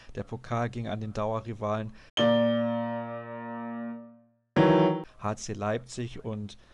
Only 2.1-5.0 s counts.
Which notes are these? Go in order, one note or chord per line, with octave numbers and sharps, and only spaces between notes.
A#2 D5 G7
D#3 E3 F#3 E4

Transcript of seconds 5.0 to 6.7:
HC Leipzig und